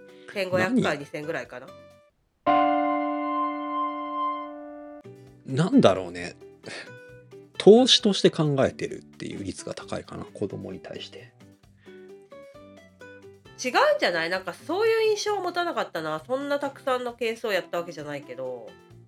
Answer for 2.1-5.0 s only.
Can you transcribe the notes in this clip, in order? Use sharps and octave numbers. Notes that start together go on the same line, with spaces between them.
D4 F5 F#5 C6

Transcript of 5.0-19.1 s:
なんだろうね。投資として考えてるっていう率が高いかな子供に対して。違うんじゃない？なんかそういう印象を持たなかったな。そんなたくさんのケースをやったわけじゃないけど。